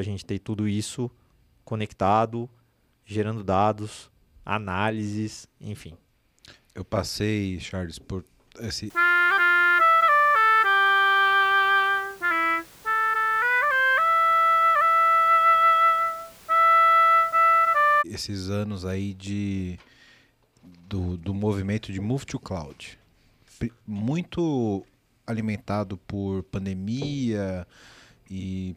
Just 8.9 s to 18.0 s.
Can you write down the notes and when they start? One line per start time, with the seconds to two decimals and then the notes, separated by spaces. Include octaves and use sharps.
8.97 F4
9.31 G4
9.39 F4
9.80 E5
10.02 E5
10.09 D5
10.36 A4
10.65 G4
12.23 F4
12.32 E4
12.87 A4
13.15 A4
13.43 B4
13.63 D5
13.71 C5
13.98 E5
14.76 D5
14.82 E5
16.50 E5
17.33 E5
17.67 E5
17.75 D5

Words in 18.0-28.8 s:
esses anos aí de do, do movimento de Move to Cloud muito alimentado por pandemia e